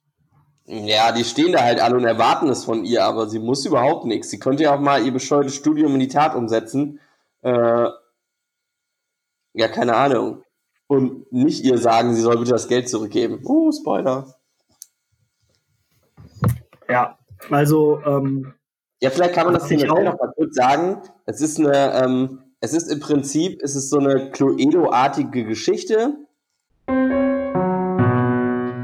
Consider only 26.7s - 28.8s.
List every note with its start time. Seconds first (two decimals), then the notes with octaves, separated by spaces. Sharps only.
26.88 C4
27.10 C#5
27.55 F#3
27.99 B2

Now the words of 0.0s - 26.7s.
Ja, die stehen da halt alle und erwarten es von ihr, aber sie muss überhaupt nichts. Sie könnte ja auch mal ihr bescheuertes Studium in die Tat umsetzen. Äh, ja, keine Ahnung. Und nicht ihr sagen, sie soll bitte das Geld zurückgeben. Oh, Spoiler. Ja, also ähm, ja, vielleicht kann man das hier noch mal kurz sagen. Es ist eine, ähm, es ist im Prinzip, es ist so eine Cluedo-artige Geschichte,